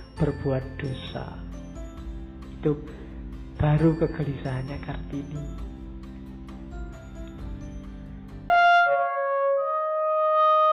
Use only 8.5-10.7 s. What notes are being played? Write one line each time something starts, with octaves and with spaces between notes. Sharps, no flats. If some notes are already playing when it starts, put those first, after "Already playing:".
Already playing: F5
C#5
D#5